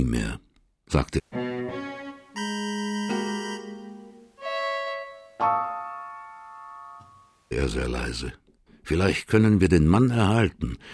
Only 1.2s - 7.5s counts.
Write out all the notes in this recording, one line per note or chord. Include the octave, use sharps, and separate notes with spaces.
B2
C#4
G#3 A#5 B5 G6
A#3 F#4 G4
C#5 E5
F5 A5 C#6 D#6 E6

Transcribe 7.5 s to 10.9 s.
er sehr leise. Vielleicht können wir den Mann erhalten,